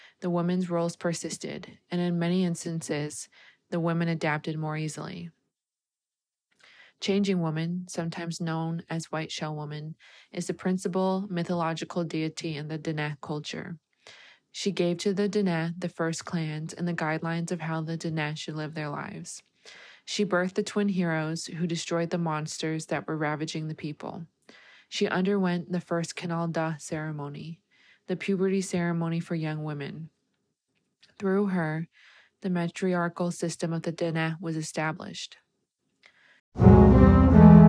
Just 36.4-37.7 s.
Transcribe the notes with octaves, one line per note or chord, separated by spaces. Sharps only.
C2 F2 A#2 F#3 G#3
E2 G3 C4
E3 G#3 A3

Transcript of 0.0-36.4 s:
the women's roles persisted, and in many instances, the women adapted more easily. Changing Woman, sometimes known as White Shell Woman, is the principal mythological deity in the Diné culture. She gave to the Diné the first clans and the guidelines of how the Diné should live their lives. She birthed the twin heroes who destroyed the monsters that were ravaging the people. She underwent the first Kinaaldá ceremony, the puberty ceremony for young women. Through her, the matriarchal system of the Diné was established.